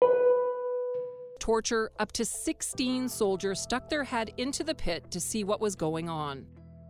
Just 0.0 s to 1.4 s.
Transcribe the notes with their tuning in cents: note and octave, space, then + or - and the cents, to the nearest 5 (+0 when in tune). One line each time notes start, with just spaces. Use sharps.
B4 +5